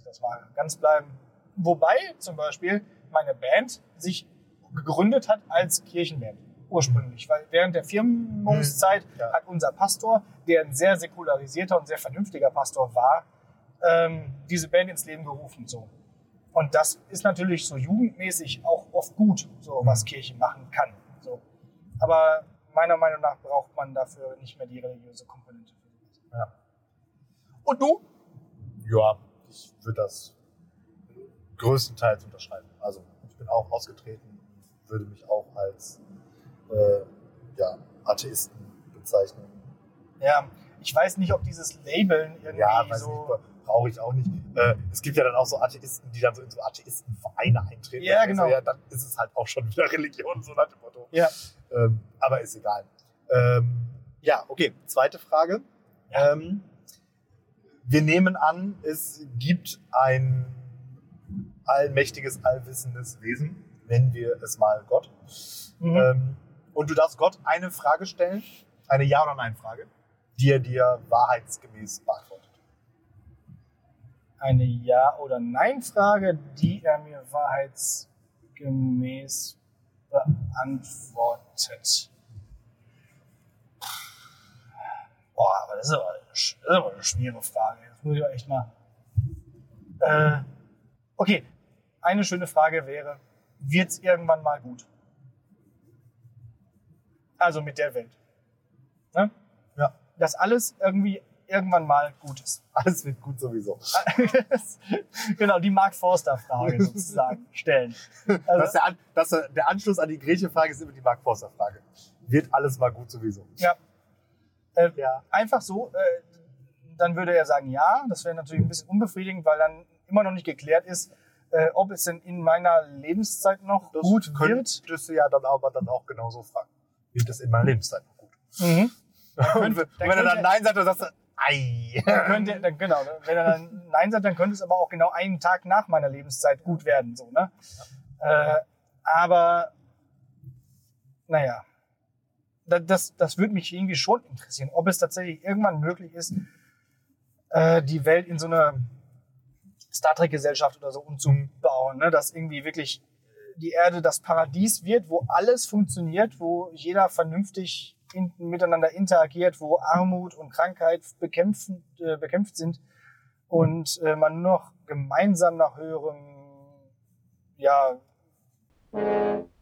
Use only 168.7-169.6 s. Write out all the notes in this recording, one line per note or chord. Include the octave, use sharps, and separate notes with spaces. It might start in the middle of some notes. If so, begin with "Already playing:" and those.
F2 G#2 D3 G#3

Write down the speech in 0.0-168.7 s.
das mal ganz bleiben. Wobei zum Beispiel meine Band sich gegründet hat als Kirchenband ursprünglich, weil während der Firmungszeit mhm. ja. hat unser Pastor, der ein sehr säkularisierter und sehr vernünftiger Pastor war, ähm, diese Band ins Leben gerufen. So. Und das ist natürlich so jugendmäßig auch oft gut, so was mhm. Kirche machen kann. So. Aber meiner Meinung nach braucht man dafür nicht mehr die religiöse Komponente. Ja. Und du? Ja, ich würde das größtenteils unterschreiben. Also ich bin auch ausgetreten, würde mich auch als äh, ja, Atheisten bezeichnen. Ja, ich weiß nicht, ob dieses Labeln irgendwie ja, so... Nicht, brauche ich auch nicht. Äh, es gibt ja dann auch so Atheisten, die dann so in so Atheistenvereine eintreten. Ja, genau. ja, dann ist es halt auch schon wieder Religion, so nach dem Motto. Ja. Ähm, aber ist egal. Ähm, ja, okay. Zweite Frage. Ähm, wir nehmen an, es gibt ein allmächtiges, allwissendes Wesen, nennen wir es mal Gott. Mhm. Ähm, und du darfst Gott eine Frage stellen, eine Ja- oder Nein-Frage, die er dir wahrheitsgemäß beantwortet. Eine Ja- oder Nein-Frage, die er mir wahrheitsgemäß beantwortet. Boah, aber das ist aber, das ist aber eine schwere Frage. Jetzt muss ich echt mal. Äh, okay, eine schöne Frage wäre: Wird's irgendwann mal gut? Also mit der Welt. Ne? Ja, Dass alles irgendwie irgendwann mal gut ist. alles wird gut sowieso. genau, die Mark Forster-Frage sozusagen stellen. Das Also, ist der, das ist der Anschluss an die Grieche-Frage ist immer die Mark Forster-Frage. Wird alles mal gut sowieso? ja. Äh, Ja. Einfach so, äh, dann würde er sagen, ja. Das wäre natürlich ein bisschen unbefriedigend, weil dann immer noch nicht geklärt ist, äh, ob es denn in meiner Lebenszeit noch Das gut wird. könntest du ja dann aber dann auch genauso fragen. Wird es in meiner Lebenszeit gut? Mhm. Und wenn dann er dann Nein sagt, dann sagst du, ei. Dann könnte, dann, genau, wenn er dann Nein sagt, dann könnte es aber auch genau einen Tag nach meiner Lebenszeit gut werden. So, ne? Äh, aber naja, das, das, das würde mich irgendwie schon interessieren, ob es tatsächlich irgendwann möglich ist, äh, die Welt in so eine Star Trek-Gesellschaft oder so umzubauen, ne? dass irgendwie wirklich die Erde das Paradies wird, wo alles funktioniert, wo jeder vernünftig in, miteinander interagiert, wo Armut und Krankheit bekämpfen, äh, bekämpft sind und äh, man nur noch gemeinsam nach höherem ja,